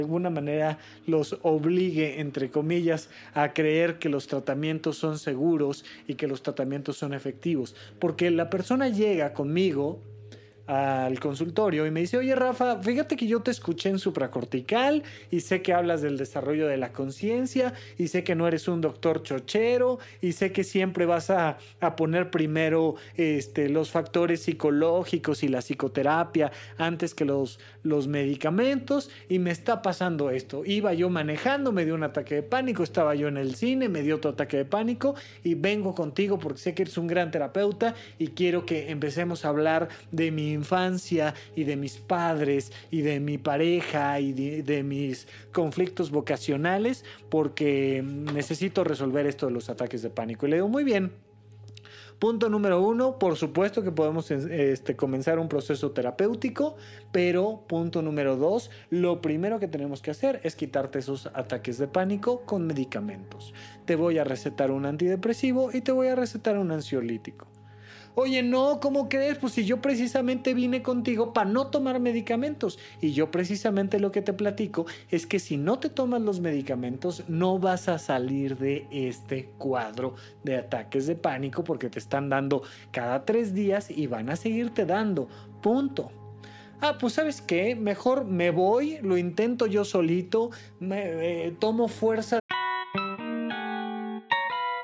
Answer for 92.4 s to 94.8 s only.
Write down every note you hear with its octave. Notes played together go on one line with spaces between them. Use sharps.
F#4 B5
G3 E6
A#3 D#4
A3 G4 F#5 G#5
C#5 A#5
B4 F5 B5